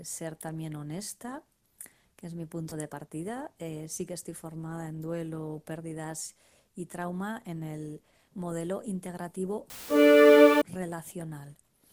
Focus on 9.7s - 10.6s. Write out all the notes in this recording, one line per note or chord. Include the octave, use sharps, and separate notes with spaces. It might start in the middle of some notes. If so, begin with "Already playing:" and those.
D4 A4 D5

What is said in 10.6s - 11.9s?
relacional.